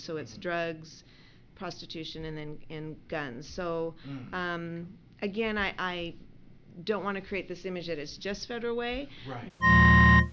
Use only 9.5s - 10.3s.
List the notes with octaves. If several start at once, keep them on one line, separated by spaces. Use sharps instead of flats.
D#2 A#2 F3 G#3 C6 A#6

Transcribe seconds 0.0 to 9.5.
So it's drugs, prostitution, and then and guns. So Mm. um, again, I. I don't want to create this image that it's just Federal Way, Right.